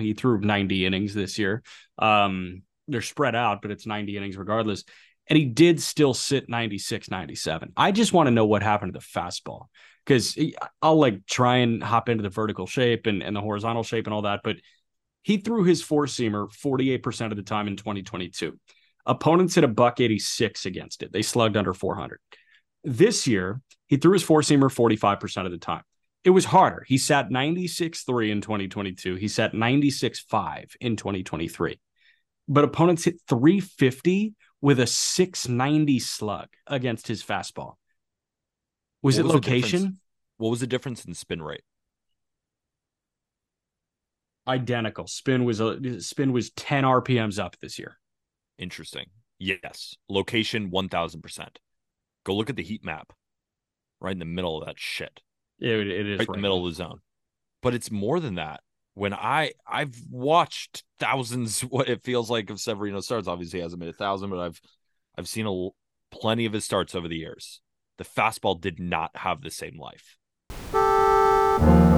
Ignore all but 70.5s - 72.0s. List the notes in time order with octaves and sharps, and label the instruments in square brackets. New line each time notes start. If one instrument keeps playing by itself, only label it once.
[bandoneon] G4 A4
[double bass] D#2 F3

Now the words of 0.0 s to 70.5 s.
He threw 90 innings this year. Um, they're spread out, but it's 90 innings regardless. And he did still sit 96, 97. I just want to know what happened to the fastball because I'll like try and hop into the vertical shape and, and the horizontal shape and all that. But he threw his four seamer 48% of the time in 2022. Opponents hit a buck 86 against it. They slugged under 400. This year, he threw his four seamer 45% of the time. It was harder. He sat 96.3 in 2022. He sat 96.5 in 2023. But opponents hit 350 with a 690 slug against his fastball. Was What it was location? What was the difference in spin rate? Identical. Spin was a spin was 10 RPMs up this year. Interesting. Yes. Location 1000%. Go look at the heat map. Right in the middle of that shit. It, it is right in the middle of the zone. But it's more than that. When I I've watched thousands, what it feels like of Severino starts. Obviously, he hasn't made a thousand, but I've I've seen a plenty of his starts over the years. The fastball did not have the same life.